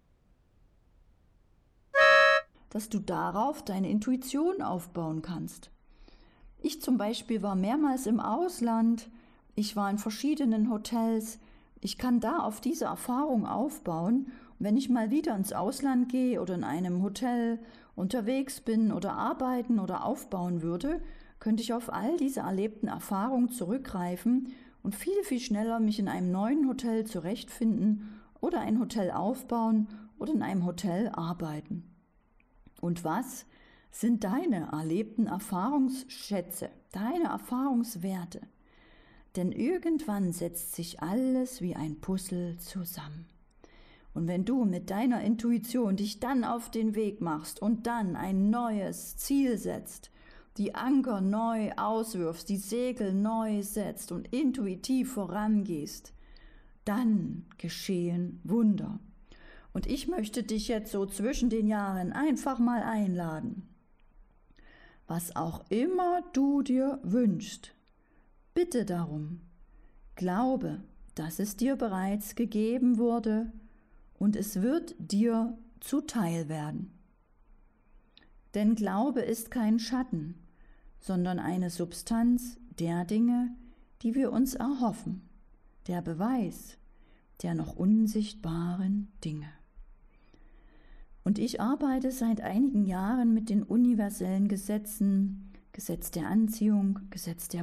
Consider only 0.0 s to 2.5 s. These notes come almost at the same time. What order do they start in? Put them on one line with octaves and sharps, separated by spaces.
C#5 D#5 E6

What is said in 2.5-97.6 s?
dass du darauf deine Intuition aufbauen kannst. Ich zum Beispiel war mehrmals im Ausland, ich war in verschiedenen Hotels, ich kann da auf diese Erfahrung aufbauen. Wenn ich mal wieder ins Ausland gehe oder in einem Hotel unterwegs bin oder arbeiten oder aufbauen würde, könnte ich auf all diese erlebten Erfahrungen zurückgreifen und viel, viel schneller mich in einem neuen Hotel zurechtfinden oder ein Hotel aufbauen oder in einem Hotel arbeiten. Und was sind deine erlebten Erfahrungsschätze, deine Erfahrungswerte? Denn irgendwann setzt sich alles wie ein Puzzle zusammen. Und wenn du mit deiner Intuition dich dann auf den Weg machst und dann ein neues Ziel setzt, die Anker neu auswirfst, die Segel neu setzt und intuitiv vorangehst, dann geschehen Wunder. Und ich möchte dich jetzt so zwischen den Jahren einfach mal einladen. Was auch immer du dir wünschst, bitte darum. Glaube, dass es dir bereits gegeben wurde und es wird dir zuteil werden. Denn Glaube ist kein Schatten, sondern eine Substanz der Dinge, die wir uns erhoffen, der Beweis der noch unsichtbaren Dinge. Und ich arbeite seit einigen Jahren mit den universellen Gesetzen, Gesetz der Anziehung, Gesetz der